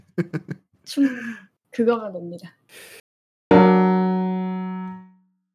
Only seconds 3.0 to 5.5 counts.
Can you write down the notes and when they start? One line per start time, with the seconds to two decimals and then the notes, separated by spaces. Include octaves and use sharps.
3.51 F#3 D4 A#4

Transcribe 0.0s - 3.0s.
충분 그거가 됩니다.